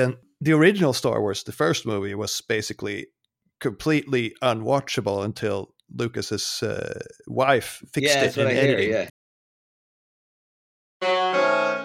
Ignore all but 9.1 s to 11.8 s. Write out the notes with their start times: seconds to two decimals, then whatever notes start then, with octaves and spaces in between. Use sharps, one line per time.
11.02 F#3
11.33 D#3 A3 C4 C#4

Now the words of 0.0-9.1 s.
And the original Star Wars, the first movie, was basically completely unwatchable until Lucas's uh, wife fixed yeah it in i hear editing.